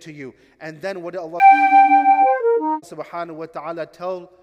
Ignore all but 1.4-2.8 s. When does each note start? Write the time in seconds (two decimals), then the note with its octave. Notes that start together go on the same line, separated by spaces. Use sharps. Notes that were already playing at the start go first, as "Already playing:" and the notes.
Already playing: G5
1.50 D4
1.69 D4
1.86 D4
2.04 D4
2.22 C5
2.40 A#4
2.58 D#4